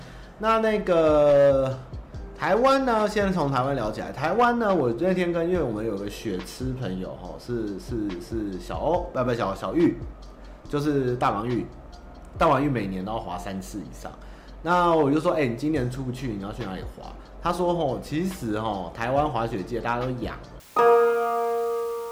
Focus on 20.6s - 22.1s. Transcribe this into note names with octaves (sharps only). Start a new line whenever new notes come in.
A#3 D#6